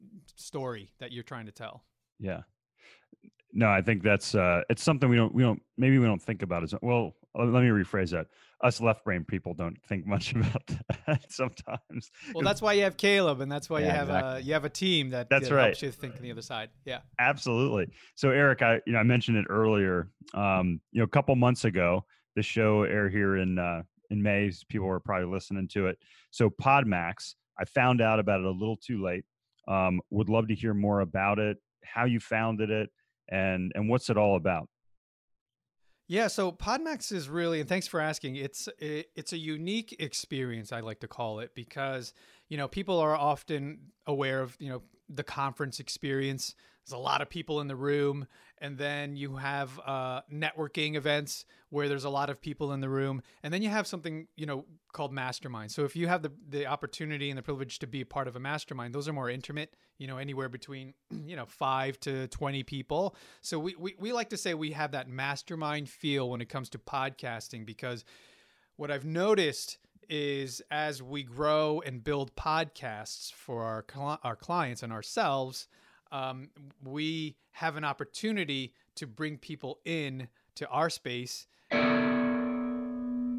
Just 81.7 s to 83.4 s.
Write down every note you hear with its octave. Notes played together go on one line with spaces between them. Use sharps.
B3 A4 A#4 C#5 D5 E5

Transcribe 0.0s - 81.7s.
story that you're trying to tell. Yeah. No, I think that's uh, it's something we don't we don't maybe we don't think about as well. Let me rephrase that us left brain people don't think much about that sometimes. Well, that's why you have Caleb, and that's why yeah, you have exactly. a you have a team that that's right. helps you think on the other side. Yeah, absolutely. So, Erik, I you know I mentioned it earlier. Um, you know, a couple months ago, the show aired here in uh, in May. People were probably listening to it. So, Podmax, I found out about it a little too late. Um, would love to hear more about it, how you founded it, and and what's it all about. Yeah, so Podmax is really, and thanks for asking. It's it's a unique experience, I like to call it, because you know people are often aware of you know the conference experience. There's a lot of people in the room, and then you have uh, networking events where there's a lot of people in the room, and then you have something you know called mastermind. So if you have the the opportunity and the privilege to be a part of a mastermind, those are more intimate. You know, anywhere between you know five to twenty people. So we we, we like to say we have that mastermind feel when it comes to podcasting because what I've noticed is as we grow and build podcasts for our our clients and ourselves, um, we have an opportunity to bring people in to our space